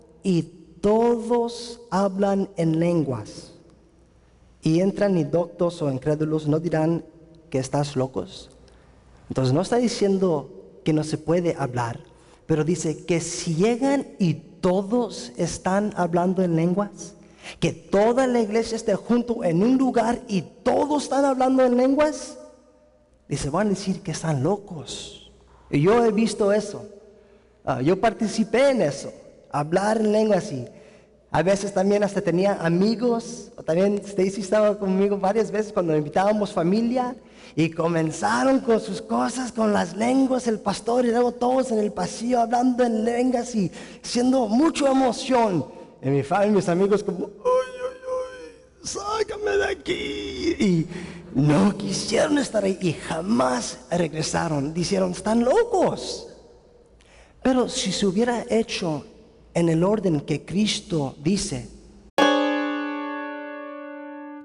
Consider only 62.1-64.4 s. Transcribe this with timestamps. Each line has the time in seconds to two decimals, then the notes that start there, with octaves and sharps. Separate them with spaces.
62.18 D4 G#4 C5 C#5